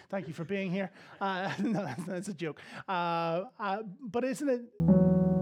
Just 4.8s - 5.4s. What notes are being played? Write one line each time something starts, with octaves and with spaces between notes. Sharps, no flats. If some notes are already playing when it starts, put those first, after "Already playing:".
Already playing: E2
F#3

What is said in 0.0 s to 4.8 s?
Thank you for being here. Uh, no, that's a joke. Uh, uh, but isn't it